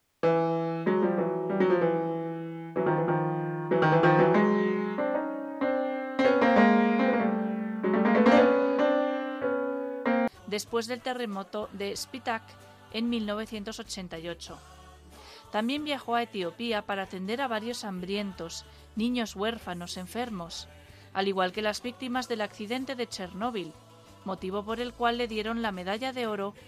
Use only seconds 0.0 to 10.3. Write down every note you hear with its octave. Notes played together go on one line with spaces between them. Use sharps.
E3
F#3 G#3
F3 G3
E3 F#3
G3
F#3
F3
E3
E3 F#3
D#3 F3
E3
D#3 F3
E3 F#3
D#3
E3
D#3 F3
E3 F#3
F#3 G#3
C4 D4
C#4 D#4
C4 D4
C4
B3 C#4
A#3 C4
G#3 A#3
C4
B3
A#3
G3 A3
F#3 G#3
G3 A3
G#3 A#3
A3 B3
A#3 C4
D4
B3 C#4
C4 D4
B3 C#4
A#3 C4